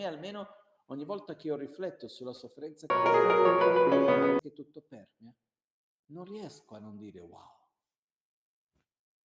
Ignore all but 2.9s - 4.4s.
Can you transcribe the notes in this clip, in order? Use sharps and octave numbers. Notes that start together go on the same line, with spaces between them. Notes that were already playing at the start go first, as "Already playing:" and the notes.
Already playing: B2 F#3 A#4 B4 C#5
B2 A#4
G#4
F#3
A#4
F3 C#5
F3 B4
B4
C#3 C#4
C#3 B3
B3